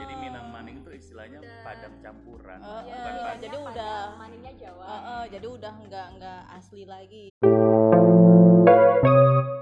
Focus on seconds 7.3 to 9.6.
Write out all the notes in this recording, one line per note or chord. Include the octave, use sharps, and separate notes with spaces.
A2 G4
F3
B4 C#5 F5
C3 C#5 D#6